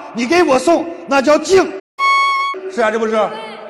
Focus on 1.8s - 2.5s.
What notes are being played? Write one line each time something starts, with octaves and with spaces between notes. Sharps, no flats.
C#6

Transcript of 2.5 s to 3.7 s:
是啊，这不是？